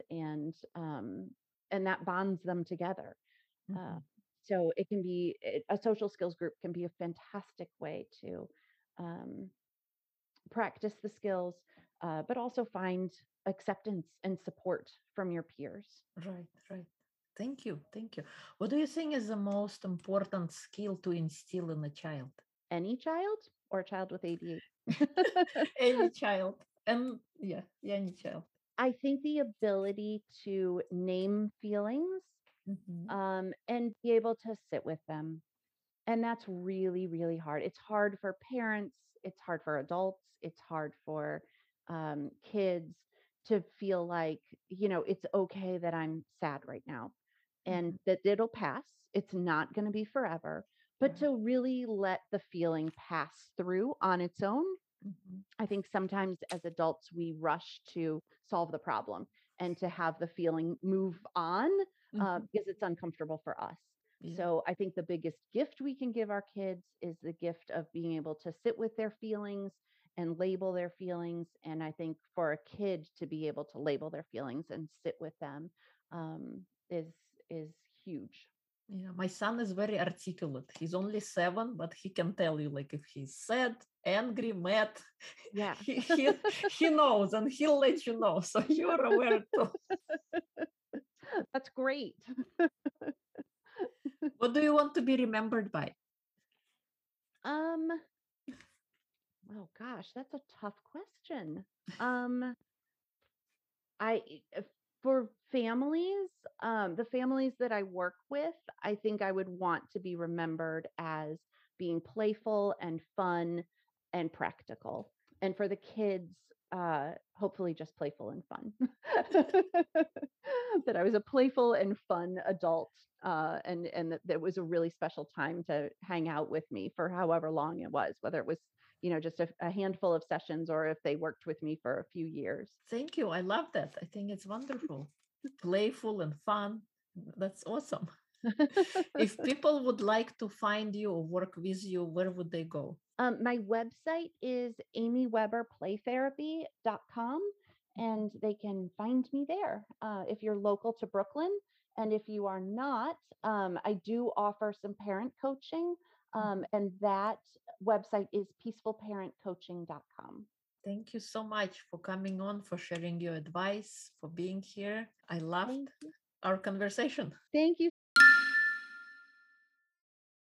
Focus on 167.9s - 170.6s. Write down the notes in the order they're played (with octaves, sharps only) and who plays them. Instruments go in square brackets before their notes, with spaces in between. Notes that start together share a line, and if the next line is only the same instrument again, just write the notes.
[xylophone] F6 A6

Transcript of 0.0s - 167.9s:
and um and that bonds them together uh, mm-hmm. uh, so it can be a social skills group can be a fantastic way to um practice the skills uh, but also find acceptance and support from your peers right right Thank you. Thank you. What do you think is the most important skill to instill in a child? Any child or a child with ADHD? any child. And yeah, yeah, any child. I think the ability to name feelings mm-hmm. um, and be able to sit with them. And that's really, really hard. It's hard for parents, it's hard for adults, it's hard for um, kids to feel like, you know, it's okay that I'm sad right now and mm-hmm. that it'll pass. It's not going to be forever, but to really let the feeling pass through on its own. Mm-hmm. I think sometimes as adults, we rush to solve the problem and to have the feeling move on uh, mm-hmm. uh, because it's uncomfortable for us. Yeah. So I think the biggest gift we can give our kids is the gift of being able to sit with their feelings and label their feelings. And I think for a kid to be able to label their feelings and sit with them um, is is huge. Yeah, my son is very articulate. He's only seven, but he can tell you like if he's sad, angry, mad. Yeah, he, he, he knows and he'll let you know. So you're aware too. That's great. what do you want to be remembered by? Um oh gosh, that's a tough question. Um I for families, um, the families that I work with, I think I would want to be remembered as being playful and fun and practical. And for the kids, uh, hopefully just playful and fun. that I was a playful and fun adult, uh, and and that, that was a really special time to hang out with me for however long it was, whether it was you know just a, a, handful of sessions or if they worked with me for a few years. Thank you. I love that. I think it's wonderful. Playful and fun. That's awesome. If people would like to find you or work with you where would they go? Um, my website is amyweberplaytherapy.com, and they can find me there uh, if you're local to Brooklyn. And if you are not, um, I do offer some parent coaching, um, and that website is peacefulparentcoaching.com. Thank you so much for coming on, for sharing your advice, for being here. I loved our conversation. Thank you